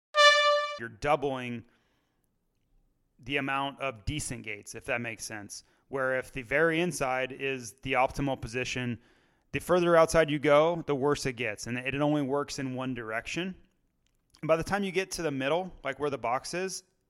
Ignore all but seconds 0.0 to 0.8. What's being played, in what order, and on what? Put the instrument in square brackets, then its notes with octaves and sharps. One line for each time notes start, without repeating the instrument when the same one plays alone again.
[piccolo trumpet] D5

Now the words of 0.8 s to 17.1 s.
you're doubling the amount of decent gates, if that makes sense. Where if the very inside is the optimal position, the further outside you go, the worse it gets. And it only works in one direction. And by the time you get to the middle, like where the box is,